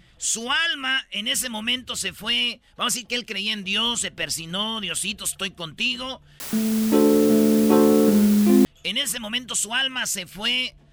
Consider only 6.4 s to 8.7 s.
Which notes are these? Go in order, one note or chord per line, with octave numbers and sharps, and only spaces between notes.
A3
D4 F#4 A4 C5
A3
D4 F#4 A4 C5
G#3
C4 F4